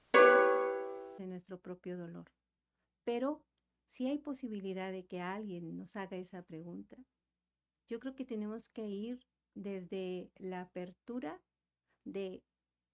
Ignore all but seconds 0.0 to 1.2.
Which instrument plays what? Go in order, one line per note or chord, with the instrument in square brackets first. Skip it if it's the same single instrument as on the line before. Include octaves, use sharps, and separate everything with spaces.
[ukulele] E4 G4 B4 C#5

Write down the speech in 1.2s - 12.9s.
en nuestro propio dolor. Pero si hay posibilidad de que alguien nos haga esa pregunta, yo creo que tenemos que ir desde la apertura de